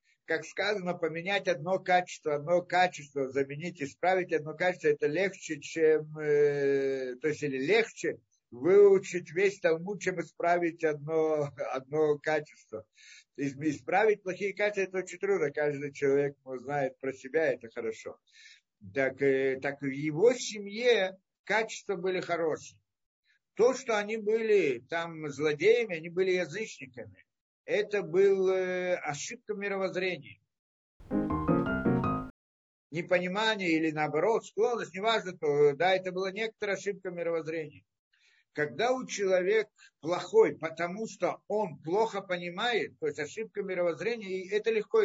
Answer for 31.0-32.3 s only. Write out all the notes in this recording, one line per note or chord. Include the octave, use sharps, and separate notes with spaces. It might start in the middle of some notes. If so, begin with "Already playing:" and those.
D#3 G#3 C4
D#2 C6
C#3 F3 A#3 C#4 D#6
C2 F6
C3 F#3 A#3
G#1 D#6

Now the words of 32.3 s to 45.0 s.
Непонимание или наоборот, склонность, неважно, то, да, это была некоторая ошибка мировоззрения когда у человека плохой, потому что он плохо понимает, то есть ошибка мировоззрения, это легко